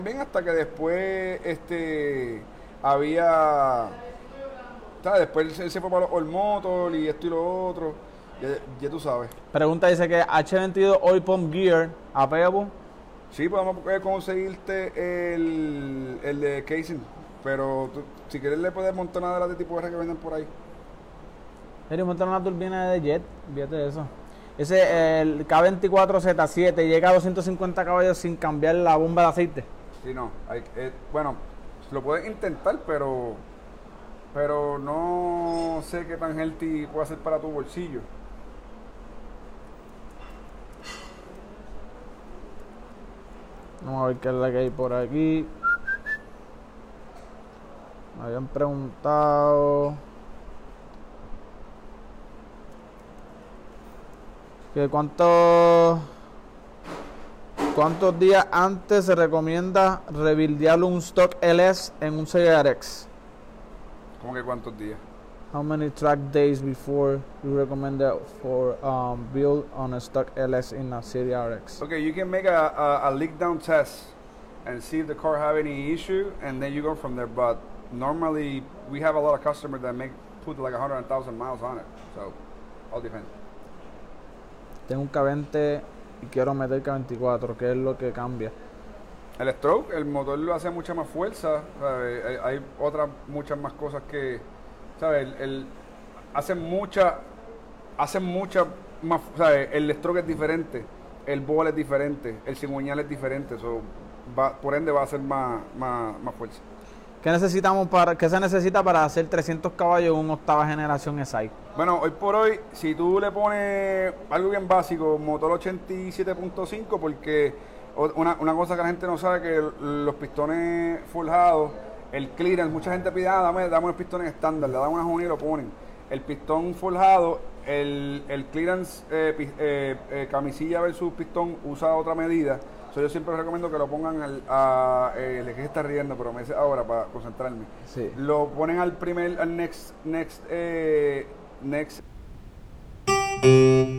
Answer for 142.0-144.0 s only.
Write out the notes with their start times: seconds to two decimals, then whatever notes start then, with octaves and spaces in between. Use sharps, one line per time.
143.08 G4
143.43 C3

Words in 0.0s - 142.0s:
bien hasta que después este había. o sea, después él se fue para los All Motor y esto y lo otro. Ya, ya tú sabes. Pregunta dice que H22 Oil Pump Gear a Pepo. Sí, podemos conseguirte el, el de casing, pero tú- si quieres le puedes montar una de las de tipo R que venden por ahí. Eri, montar una turbina de jet, fíjate de eso. Ese, el K24Z7 llega a 250 caballos sin cambiar la bomba de aceite. Sí, no, hay, eh, bueno, lo puedes intentar, pero pero no sé qué tan healthy puede ser para tu bolsillo. Vamos a ver qué es la que hay por aquí. Me habían preguntado. Que cuántos cuántos días antes se recomienda rebuildear un stock LS en un CRX. ¿Cómo que cuántos días? How many track days before you recommend that for um, build on a stock LS in a Series RX? Okay, you can make a, a, a leak down test and see if the car have any issue, and then you go from there. But normally, we have a lot of customers that make put like a hundred thousand miles on it, so all depends. Tengo un K20 y quiero meter K24, ¿qué es lo que cambia? El stroke, el motor lo hace mucha más fuerza, ¿sabe? hay, otras muchas más cosas que, ¿sabes? El, hace mucha, hace mucha más, ¿sabes? El stroke es diferente, el ball es diferente, el cigüeñal es diferente, so, va, por ende va a ser más, más, más fuerza. ¿Qué necesitamos para, qué se necesita para hacer 300 caballos en una octava generación SI? Bueno, hoy por hoy, si tú le pones algo bien básico, motor 87.5, porque una, una cosa que la gente no sabe que los pistones forjados, el clearance, mucha gente pide, ah, dame, dame unos pistones estándar, le dan una junta y lo ponen. El pistón forjado, el, el clearance eh, eh, eh, camisilla versus pistón usa otra medida. So, yo siempre recomiendo que lo pongan al, a, eh, el que está riendo, pero me dice ahora para concentrarme. Sí. Lo ponen al primer, al next, next, eh, next